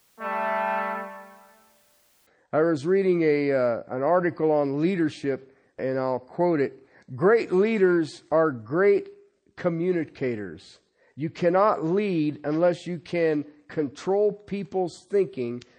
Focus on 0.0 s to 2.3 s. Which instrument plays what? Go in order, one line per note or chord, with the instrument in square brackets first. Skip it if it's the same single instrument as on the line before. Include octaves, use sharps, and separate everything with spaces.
[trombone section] G3 A3